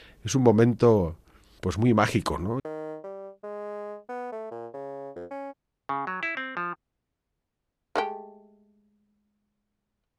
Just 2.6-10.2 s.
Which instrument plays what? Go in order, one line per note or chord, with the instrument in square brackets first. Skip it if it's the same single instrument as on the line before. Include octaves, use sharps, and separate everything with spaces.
[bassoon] D#3
G3
G#3
B3
A3
A#2
C#3
F2
C#4
[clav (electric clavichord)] C#3
F#3
E4
C4
F3
[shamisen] G#3 A3 G4